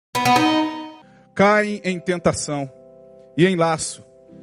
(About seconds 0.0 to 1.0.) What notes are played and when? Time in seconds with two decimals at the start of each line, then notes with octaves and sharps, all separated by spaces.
0.15 B3
0.25 B3
0.36 D#4